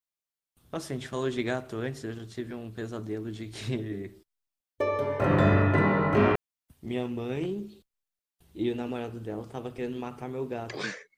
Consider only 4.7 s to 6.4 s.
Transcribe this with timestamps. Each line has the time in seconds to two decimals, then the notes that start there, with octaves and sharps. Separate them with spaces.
4.80 A4 D5
4.99 C#3
5.20 B1 G2 D3 E3 F3 G3
5.39 B1 G2 A3 E5 A6
5.74 F#1 D#3 G3 A#4 B6
6.13 B1 E2 G#2 B2 G#3 D#4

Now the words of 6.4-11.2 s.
minha mãe e o namorado dela tava querendo matar meu gato.